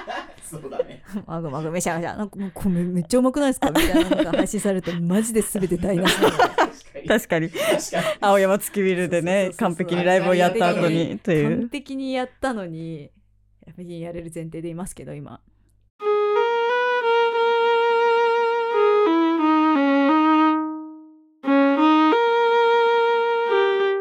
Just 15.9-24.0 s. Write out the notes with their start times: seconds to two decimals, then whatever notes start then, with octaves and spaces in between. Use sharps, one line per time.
16.02 G#4
16.36 A#4
16.70 B4
17.03 A#4
17.37 A#4
18.74 G#4
19.07 E4
19.40 D#4
19.75 C#4
20.09 D#4
21.45 C#4
21.79 D#4
22.12 A#4
23.48 G4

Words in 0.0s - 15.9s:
そうだね。まぐまぐめしゃめしゃ。なんかもうこれめっちゃうまくないですかみたいなのが配信されるとマジで全て台無し。確かに。青山月ビルでね、完璧にライブをやった後に、という完。璧にやったのに、完璧にやれる前提でいますけど、今。